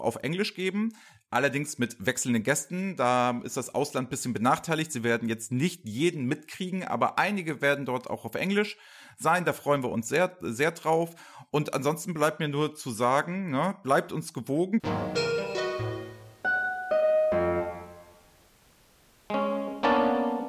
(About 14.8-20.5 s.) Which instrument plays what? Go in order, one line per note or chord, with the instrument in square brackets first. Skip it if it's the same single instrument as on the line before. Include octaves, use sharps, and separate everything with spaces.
[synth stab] E2 G#2 D#3 F#3 G#3 A#3
C#3 E3 A#4 F6 D#7 E7
G3
F#4 B4 D#5
A2
[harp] F#5
D#5
F2
[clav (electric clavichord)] G#3 C#4
A#3 B3 C#4 D4 A5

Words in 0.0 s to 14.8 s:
auf Englisch geben. Allerdings mit wechselnden Gästen. Da ist das Ausland bisschen benachteiligt. Sie werden jetzt nicht jeden mitkriegen, aber einige werden dort auch auf Englisch sein. Da freuen wir uns sehr, sehr drauf. Und ansonsten bleibt mir nur zu sagen, ne, bleibt uns gewogen.